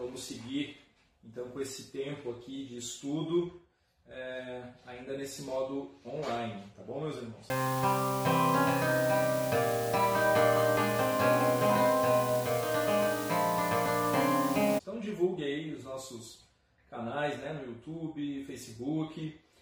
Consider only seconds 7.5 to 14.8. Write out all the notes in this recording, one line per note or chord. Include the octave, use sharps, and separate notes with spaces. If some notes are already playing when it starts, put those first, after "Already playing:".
Already playing: C3 C4
G3
E3 C4
C#4
C3
D#4
G3
A#2
G3 E4
D#4
A#2 D4
D#4
G#3 D4
C4
B2 C#4
C4
G#3 C4
B3
C4
B2
A#2
D#4
D4
G#3
D#4
F3 E4
D4
A#2
D4
C#3 C4
G#3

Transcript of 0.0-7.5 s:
Vamos seguir então com esse tempo aqui de estudo, é, ainda nesse modo online, tá bom, meus irmãos?